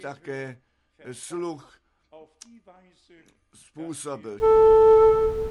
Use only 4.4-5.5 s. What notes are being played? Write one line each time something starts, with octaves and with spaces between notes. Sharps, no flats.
A4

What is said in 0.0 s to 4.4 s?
také sluch způsobil